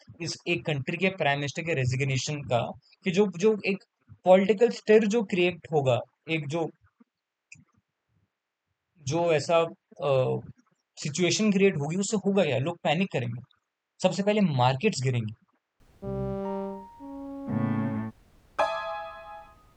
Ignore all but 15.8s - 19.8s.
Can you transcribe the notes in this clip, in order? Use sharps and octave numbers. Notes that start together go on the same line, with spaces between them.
B1 C3 G3
A#5
C#4
A2 C#3 A#3 B3
E5 G#5 A5 C6 D6 D#6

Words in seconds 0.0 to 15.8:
इस एक कंट्री के प्राइम मिनिस्टर के रेजिग्नेशन का कि जो जो एक पॉलिटिकल स्टेर जो क्रिएट होगा, एक जो जो ऐसा सिचुएशन क्रिएट होगी, उससे होगा क्या लोग पैनिक करेंगे। सबसे पहले मार्केट्स गिरेंगे।